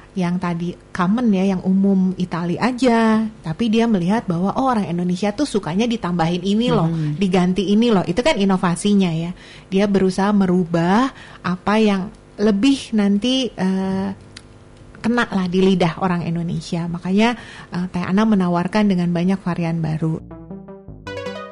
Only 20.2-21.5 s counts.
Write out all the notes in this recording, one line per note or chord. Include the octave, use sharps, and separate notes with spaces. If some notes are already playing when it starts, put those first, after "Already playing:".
Already playing: A#1
E3
G3
G3
G#1
G2 B4
C#5
G3 B4
D#5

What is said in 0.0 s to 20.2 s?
yang tadi common ya, yang umum Itali aja, tapi dia melihat bahwa oh orang Indonesia tuh sukanya ditambahin ini loh, diganti ini loh. Itu kan inovasinya ya. Dia berusaha merubah apa yang lebih nanti eh, kena lah di lidah orang Indonesia. Makanya uh, Teh Ana menawarkan dengan banyak varian baru.